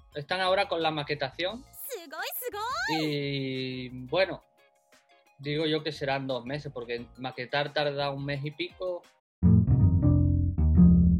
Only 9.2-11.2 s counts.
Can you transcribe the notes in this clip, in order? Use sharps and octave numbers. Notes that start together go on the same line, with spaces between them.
F2 A2
C2 G#2
G1 F2 D#3
F1 C2 D4
D#2
F1 D2 F3 G#3